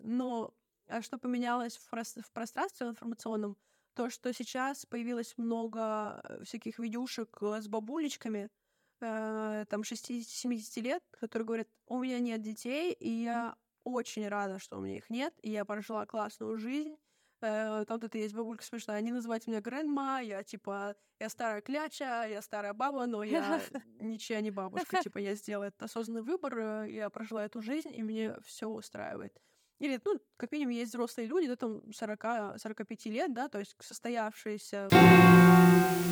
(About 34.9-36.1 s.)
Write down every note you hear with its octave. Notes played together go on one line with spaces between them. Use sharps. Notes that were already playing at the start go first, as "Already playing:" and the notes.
F3 F#4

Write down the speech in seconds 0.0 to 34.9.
Но а что поменялось в, прос- в пространстве информационном? То, что сейчас появилось много э, всяких видюшек э, с бабулечками, э, там 60-70 лет, которые говорят, у меня нет детей, и я очень рада, что у меня их нет, и я прожила классную жизнь, там вот есть бабулька смешная, они называют меня грандма, я типа, я старая кляча, я старая баба, но я ничья не бабушка, типа, я сделала этот осознанный выбор, э, я прожила эту жизнь, и мне все устраивает. Или, ну, как минимум, есть взрослые люди, да, там, 40-45 лет, да, то есть состоявшиеся